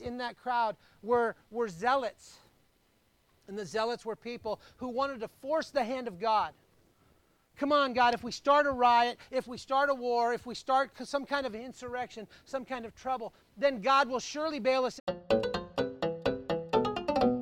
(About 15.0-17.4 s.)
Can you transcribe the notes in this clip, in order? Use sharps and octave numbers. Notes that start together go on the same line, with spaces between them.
F3
A2 B4
B4
F3 C5
C3 B4
E3
C3 B4
E3
B2 A4
G#4
F4
D4
C4
B2 B3